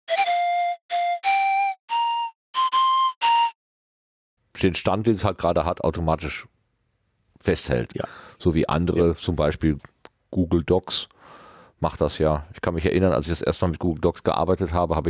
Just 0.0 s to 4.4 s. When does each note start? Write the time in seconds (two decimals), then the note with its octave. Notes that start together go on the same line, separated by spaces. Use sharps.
0.09 E5
0.17 G5
0.26 F5
0.91 F5
1.24 G5
1.90 A#5
2.55 C6
2.72 C6
3.22 A#5